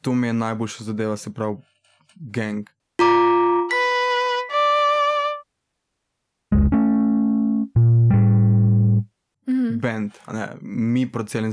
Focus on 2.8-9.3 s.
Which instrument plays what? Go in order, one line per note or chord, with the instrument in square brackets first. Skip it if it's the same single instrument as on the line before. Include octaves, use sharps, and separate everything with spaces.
[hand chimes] F4 A#5 D6
[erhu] B4 [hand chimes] B6
[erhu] D5
[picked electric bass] F1 C#2 G#3
A3 C#4
A#2
A2 G3